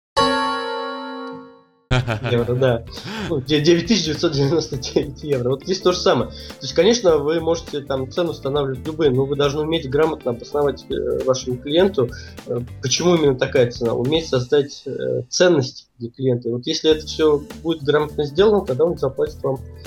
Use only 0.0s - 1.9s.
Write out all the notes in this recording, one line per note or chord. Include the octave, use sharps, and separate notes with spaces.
C4 A#4 C#5 A5 B5